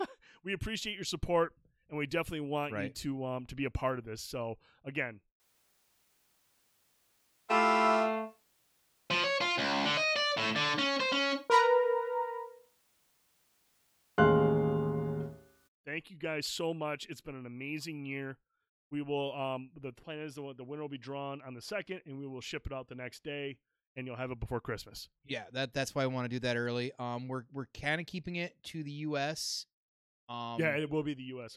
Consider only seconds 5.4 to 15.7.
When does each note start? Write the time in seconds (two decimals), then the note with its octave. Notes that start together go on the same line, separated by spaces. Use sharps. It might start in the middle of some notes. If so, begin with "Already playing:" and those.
7.50 A3 E4 F4 G4 E5 F5
9.11 F3
9.24 C#5
9.41 F4
9.58 C#2
9.85 D3
9.97 D#5
10.16 D5
10.37 A2
10.56 D3
10.79 C#4
11.00 C5
11.12 C#4
11.50 A#4 B4 A#5
14.18 A1 D#2 G#3 F5 C6 F#6